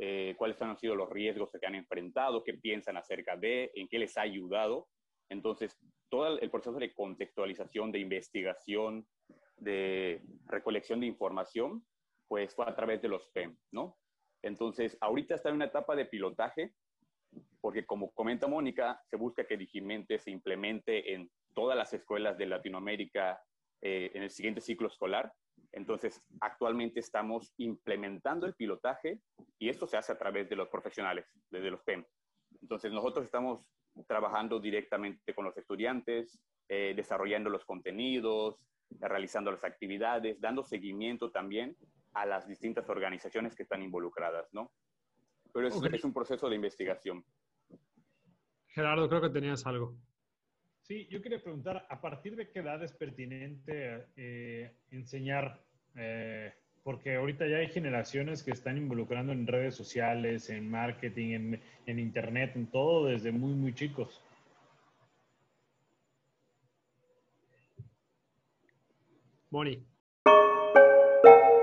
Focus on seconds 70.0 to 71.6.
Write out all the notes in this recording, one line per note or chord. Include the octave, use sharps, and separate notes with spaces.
G#4 D#5 A#5 C#6
G#4 C#5 G#5
A#4 E5 G5 A#5